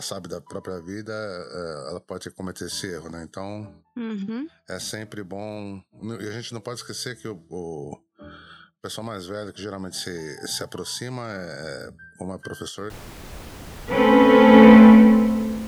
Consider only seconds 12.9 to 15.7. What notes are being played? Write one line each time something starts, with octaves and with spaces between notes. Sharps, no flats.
A3 C4 C#4 A4 B4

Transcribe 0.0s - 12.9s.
sabe da própria vida, é, ela pode cometer esse erro, né? Então uhum. é sempre bom. E a gente não pode esquecer que o, o pessoal mais velho que geralmente se, se aproxima, é, como é professor,